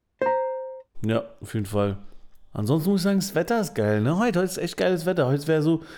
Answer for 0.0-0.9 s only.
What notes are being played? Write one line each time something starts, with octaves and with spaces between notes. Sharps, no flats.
C5 A#5